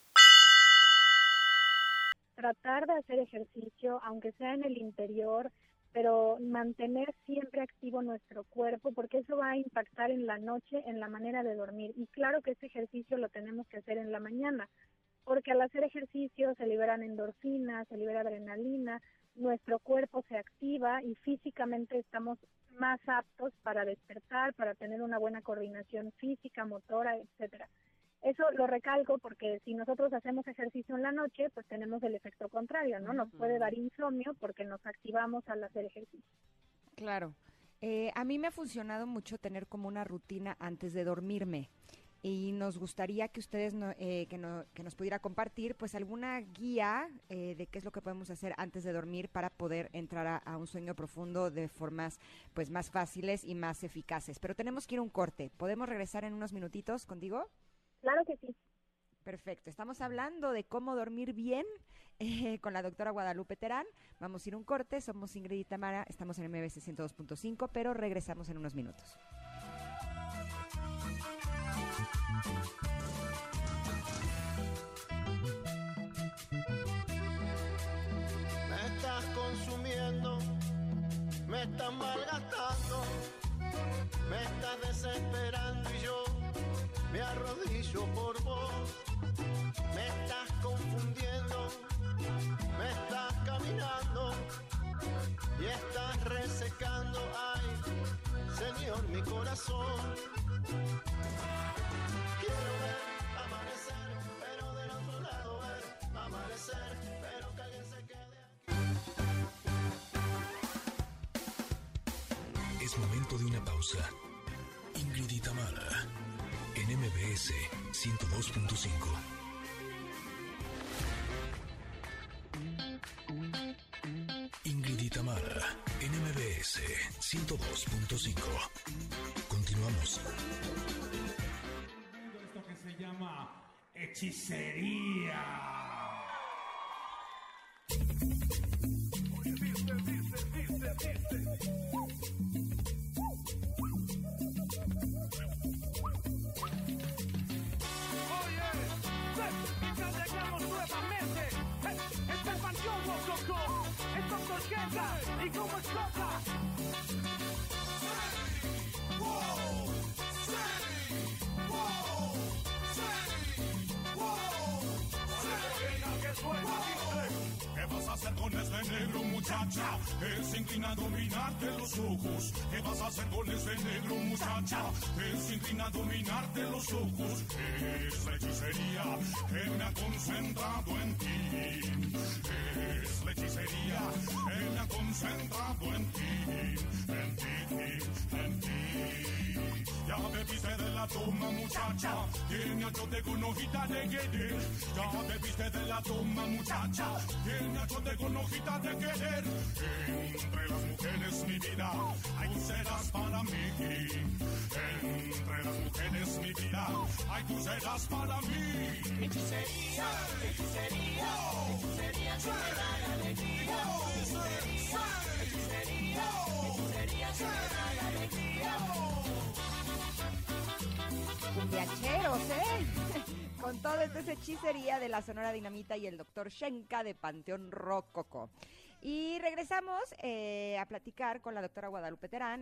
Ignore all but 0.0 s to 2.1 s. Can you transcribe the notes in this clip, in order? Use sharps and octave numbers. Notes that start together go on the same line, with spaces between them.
E6 G6 B6 F#7